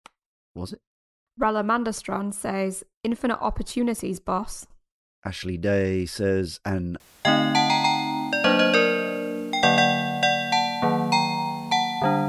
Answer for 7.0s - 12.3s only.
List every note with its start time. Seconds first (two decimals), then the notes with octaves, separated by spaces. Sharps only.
7.25 D3 A3 C4 D#4 D#5 G5
7.55 F#5 A5
7.70 G5 A#5
7.84 G5 A#5
8.33 D5
8.44 F#3 A#3 D4 C5 D#5
8.59 C5 D#5
8.74 A#4 D5
9.53 G5
9.63 D3 F#3 A#3 D5 F#5
9.78 D5 F#5
10.23 D5 F#5
10.52 F#5 A5
10.82 D#3 F#3 A#3
11.12 G5 A#5
11.71 F#5 A5
12.02 D3 G3 D4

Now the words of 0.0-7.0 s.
Was it? Ralamandastron says, Infinite opportunities, boss. Ashley Day says, An